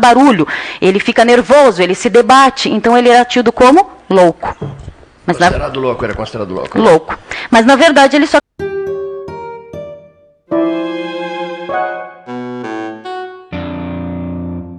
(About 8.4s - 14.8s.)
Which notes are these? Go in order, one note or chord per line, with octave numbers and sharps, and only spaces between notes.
G4
C#5
A#4
D5
F3 E4 C5 D5 G#5
C#5 D#5 F#5
B2
A2
F#4
F2 D4